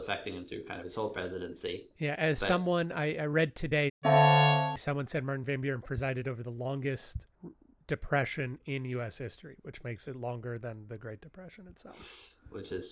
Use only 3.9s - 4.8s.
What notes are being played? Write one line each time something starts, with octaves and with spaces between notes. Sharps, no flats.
D3 C4 C#5 E5 F5 A5